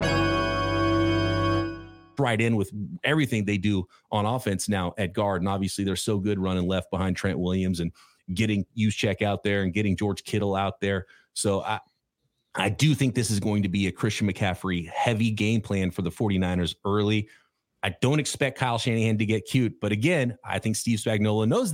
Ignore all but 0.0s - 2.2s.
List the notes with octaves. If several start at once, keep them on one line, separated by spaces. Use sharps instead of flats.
G1 E3 C#5 F#5 G6 D#7